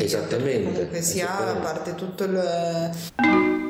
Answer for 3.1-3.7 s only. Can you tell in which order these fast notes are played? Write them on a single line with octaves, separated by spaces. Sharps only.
B3 D#4 G3 F#4